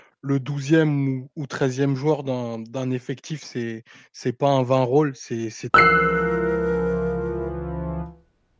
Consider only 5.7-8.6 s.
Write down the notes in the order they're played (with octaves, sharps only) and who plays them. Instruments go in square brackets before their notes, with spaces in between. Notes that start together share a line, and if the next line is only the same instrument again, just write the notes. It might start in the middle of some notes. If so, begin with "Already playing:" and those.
[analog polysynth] C#2 E3 F3 [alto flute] A#4 [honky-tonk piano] E6 F#6 C7